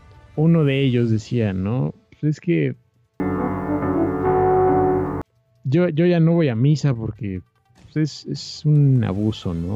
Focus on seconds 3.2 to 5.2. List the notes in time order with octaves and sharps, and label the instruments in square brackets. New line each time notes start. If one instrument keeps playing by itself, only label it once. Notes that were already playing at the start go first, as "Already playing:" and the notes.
Already playing: [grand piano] G1 F#2 D3 F#3
[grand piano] G1 [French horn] B3
[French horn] D4
[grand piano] F#2 D3 F#3
[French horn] E4
[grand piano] G1 [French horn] F#4
[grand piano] F#2 D3 F#3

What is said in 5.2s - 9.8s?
yo, yo ya no voy a misa porque pues, es, es un abuso, ¿no?